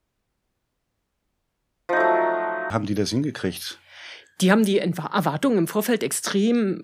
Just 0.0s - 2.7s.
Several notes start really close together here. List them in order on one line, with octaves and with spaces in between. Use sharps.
F3 D#4 A3 F#3